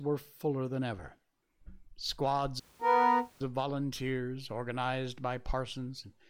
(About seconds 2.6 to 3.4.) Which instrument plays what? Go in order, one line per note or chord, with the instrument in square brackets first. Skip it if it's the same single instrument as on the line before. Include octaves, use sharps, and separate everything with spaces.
[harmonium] B3 A#4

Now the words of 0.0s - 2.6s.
were fuller than ever. Squads